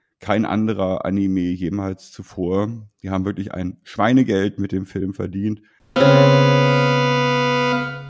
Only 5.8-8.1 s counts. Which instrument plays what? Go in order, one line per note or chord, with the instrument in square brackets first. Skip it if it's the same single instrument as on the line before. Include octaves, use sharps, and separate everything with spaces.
[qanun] C#3 C4 [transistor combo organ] B3 F5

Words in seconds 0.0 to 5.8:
kein anderer Anime jemals zuvor. Die haben wirklich ein Schweinegeld mit dem Film verdient